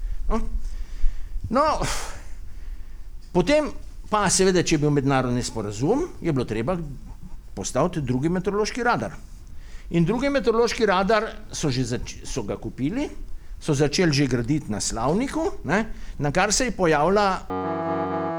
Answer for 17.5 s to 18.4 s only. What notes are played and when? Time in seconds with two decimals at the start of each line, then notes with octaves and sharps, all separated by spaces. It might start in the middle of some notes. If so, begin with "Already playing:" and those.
Already playing: F#2
17.63 E3
17.85 F#2
18.08 E3